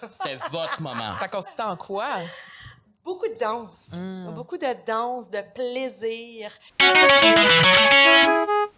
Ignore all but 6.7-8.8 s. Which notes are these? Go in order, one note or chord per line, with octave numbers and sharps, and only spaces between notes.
C#4 F#4
D#4
C#5
C#4
A3 E4
G#3
B4
E3
F#3 C#5
A3
G#5
C#4
E4
G#4
G#4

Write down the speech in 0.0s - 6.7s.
C'était votre moment. Ça consistait en quoi? Beaucoup de danse. Beaucoup de danse, de plaisir,